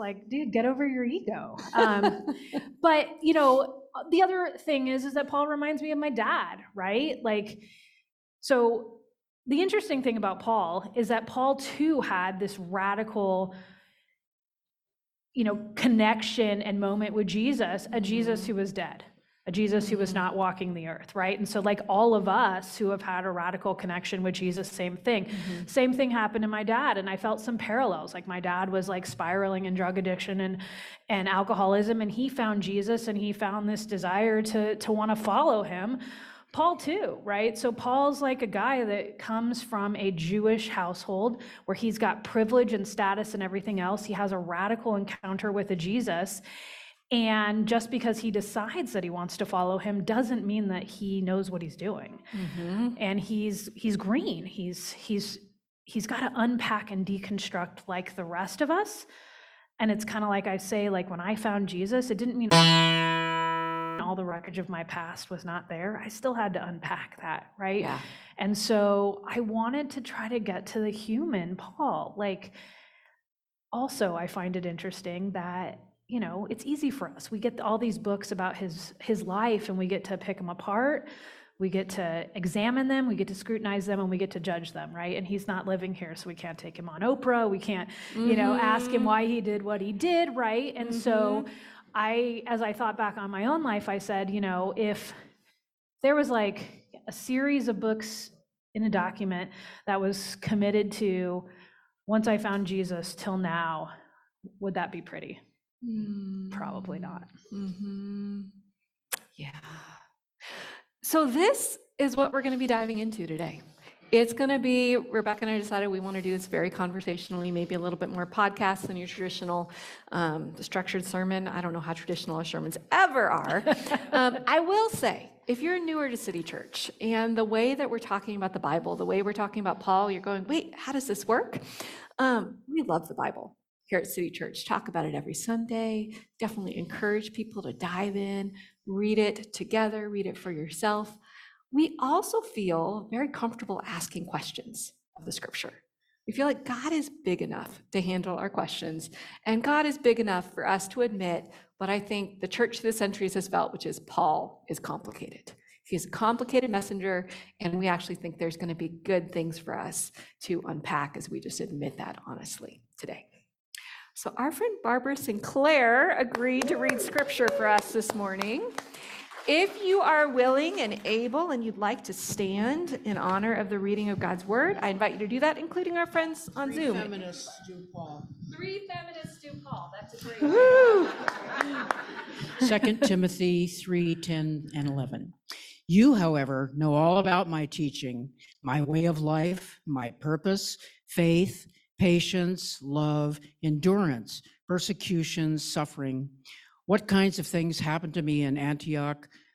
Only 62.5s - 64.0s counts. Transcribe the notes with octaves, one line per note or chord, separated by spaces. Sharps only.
E3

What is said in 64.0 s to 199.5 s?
all the wreckage of my past was not there. I still had to unpack that, right? Yeah. And so I wanted to try to get to the human Paul. Like, also, I find it interesting that you know it's easy for us. We get all these books about his his life, and we get to pick them apart. We get to examine them, we get to scrutinize them, and we get to judge them, right? And he's not living here, so we can't take him on Oprah. We can't, you know, ask him mm-hmm. why he did what he did, right? And so mm-hmm. I, as I thought back on my own life, I said, you know, if there was like a series of books in a document that was committed to once I found Jesus till now, would that be pretty? Probably not. hmm Yeah. So this is what we're going to be diving into today. It's going to be, Rebecca and I decided we want to do this very conversationally, maybe a little bit more podcast than your traditional um, structured sermon. I don't know how traditional our sermons ever are. um, I will say, if you're newer to City Church and the way that we're talking about the Bible, the way we're talking about Paul, you're going, wait, how does this work? Um, we love the Bible here at City Church. Talk about it every Sunday. Definitely encourage people to dive in, read it together, read it for yourself. We also feel very comfortable asking questions of the scripture. We feel like God is big enough to handle our questions, and God is big enough for us to admit what I think the church of the centuries has felt, which is Paul is complicated. He's a complicated messenger, and we actually think there's going to be good things for us to unpack as we just admit that honestly today. So, our friend Barbara Sinclair agreed to read scripture for us this morning. If you are willing and able and you'd like to stand in honor of the reading of God's word, I invite you to do that, including our friends on Zoom. Feminists do Paul. Three feminists do Paul. That's a great. Second Timothy 3, 10, and 11. You, however, know all about my teaching, my way of life, my purpose, faith, patience, love, endurance, persecutions, suffering. What kinds of things happened to me in Antioch,